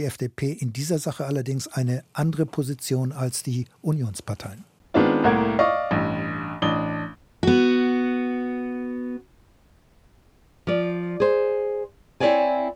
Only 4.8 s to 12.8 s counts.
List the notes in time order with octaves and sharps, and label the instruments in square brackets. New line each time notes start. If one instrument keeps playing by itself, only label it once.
[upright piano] D#3 G#3 B3 C4 D4 F4
C2 A2 A#3 A#4 F#5 G#6
D5 D#5 F5 C#6
A1 G2
A1 D4 D#6 G7
[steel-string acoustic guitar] B3 F#4
[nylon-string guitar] F3 D5
G#4 C5
C4 E4 G#4 C#5 D5 G#5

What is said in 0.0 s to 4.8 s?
die FDP in dieser Sache allerdings eine andere Position als die Unionsparteien